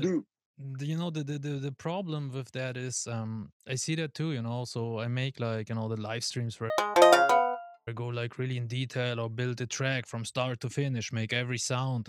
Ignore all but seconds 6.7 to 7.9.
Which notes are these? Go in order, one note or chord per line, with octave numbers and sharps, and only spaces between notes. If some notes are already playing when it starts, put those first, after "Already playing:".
Already playing: D#5
G#3
F3
D#5
C#3 F5
B3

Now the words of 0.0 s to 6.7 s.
do. you know the, the the the problem with that is um i see that too you know so i make like you know the live streams where